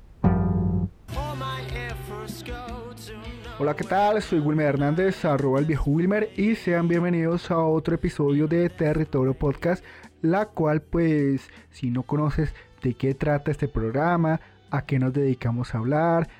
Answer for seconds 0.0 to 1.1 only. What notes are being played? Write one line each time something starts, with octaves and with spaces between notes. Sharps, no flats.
G#1 F#2 F3 G3